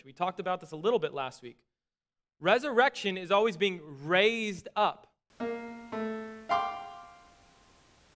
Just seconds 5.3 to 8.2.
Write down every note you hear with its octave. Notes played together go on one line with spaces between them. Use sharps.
A#3
A3
F5 G5 C6 D6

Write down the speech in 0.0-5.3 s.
We talked about this a little bit last week. Resurrection is always being raised up.